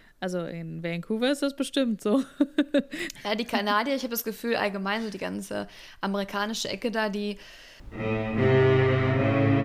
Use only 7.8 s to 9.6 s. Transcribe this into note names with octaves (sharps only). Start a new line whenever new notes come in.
A2
G#2 C3
A2 C#3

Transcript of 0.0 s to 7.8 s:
Also in Vancouver ist das bestimmt so. ja, die Kanadier, ich habe das Gefühl, allgemein so die ganze amerikanische Ecke da, die,